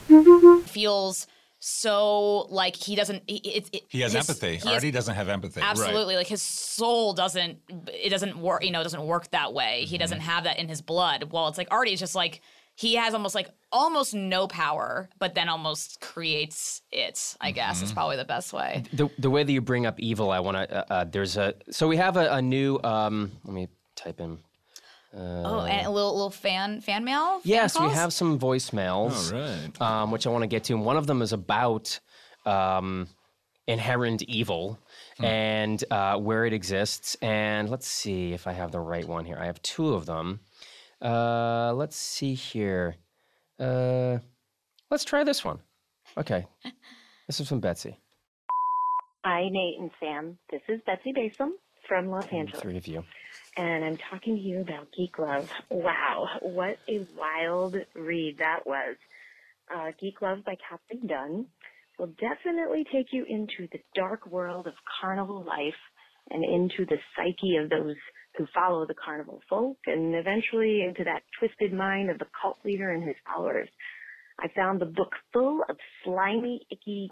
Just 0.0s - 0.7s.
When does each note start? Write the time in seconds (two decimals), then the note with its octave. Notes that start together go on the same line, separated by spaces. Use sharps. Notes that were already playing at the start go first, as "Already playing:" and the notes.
0.09 D#4
0.25 F4
0.42 F4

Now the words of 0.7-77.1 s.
feels so like he doesn't. He, it, it, He has his- empathy. he has- doesn't have empathy. Absolutely, like his soul doesn't. It doesn't work. You know, it doesn't work that way. He doesn't have that in his blood. Well, it's like Artie is just like he has almost like almost no power, but then almost creates it. I guess is probably the best way. the the way that you bring up evil, I want to. Uh, uh, there's a so we have a, a new. Um, let me type in. oh, and a little little fan fan mail. Fan Yes, we have some voicemails. All right. um, which I want to get to. And one of them is about um, inherent evil and uh, where it exists. And let's see if I have the right one here. I have two of them. Uh, let's see here. Uh, let's try this one. Okay. this is from Betsy. Hi, Nate and Sam. This is Betsy Basom from Los Angeles, Three of you. and I'm talking to you about Geek Love. Wow, what a wild read that was. Uh, Geek Love by Katherine Dunn will definitely take you into the dark world of carnival life and into the psyche of those who follow the carnival folk and eventually into that twisted mind of the cult leader and his followers. I found the book full of slimy, icky,